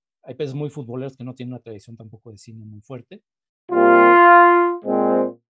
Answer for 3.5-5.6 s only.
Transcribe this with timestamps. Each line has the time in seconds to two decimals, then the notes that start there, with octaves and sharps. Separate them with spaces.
3.70 C3 G3 A#3 F4
4.85 A#2 G#3 C4